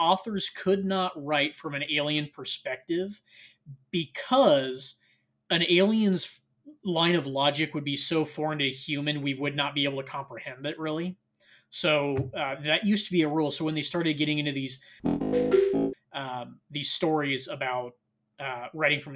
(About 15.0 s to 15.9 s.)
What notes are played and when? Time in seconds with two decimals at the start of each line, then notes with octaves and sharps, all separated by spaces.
15.04 E1
15.20 G#1
15.33 B4
15.51 F#4 G4
15.73 A1